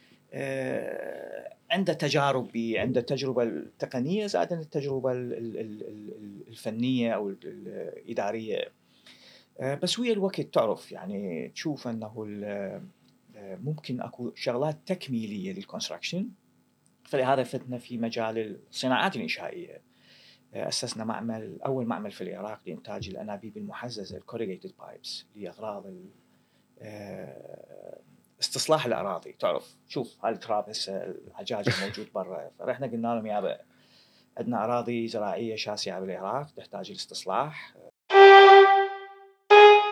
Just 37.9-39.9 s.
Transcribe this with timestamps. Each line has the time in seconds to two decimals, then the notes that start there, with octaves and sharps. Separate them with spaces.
38.12 G4
39.51 G#4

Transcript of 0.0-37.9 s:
آه، عنده تجارب عنده التجربة التقنية زائد التجربة ال- ال- ال- ال- الفنية أو ال- الإدارية. آه، بس ويا الوقت تعرف يعني تشوف أنه آه، ممكن أكو شغلات تكميلية لل construction فلهذا فتنا في مجال الصناعات الإنشائية. آه، أسسنا معمل أول معمل في العراق لإنتاج الأنابيب المحززة ال corrugated pipes لأغراض آه، استصلاح الأراضي. تعرف شوف هالتراب هسه العجاج الموجود برا. فرحنا قلنا لهم يابا عندنا أراضي زراعية شاسعة بالعراق تحتاج الاستصلاح.